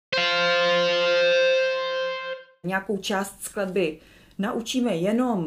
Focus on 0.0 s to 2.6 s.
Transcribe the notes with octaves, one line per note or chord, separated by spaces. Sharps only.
C5 F5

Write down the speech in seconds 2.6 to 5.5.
nějakou část skladby naučíme jenom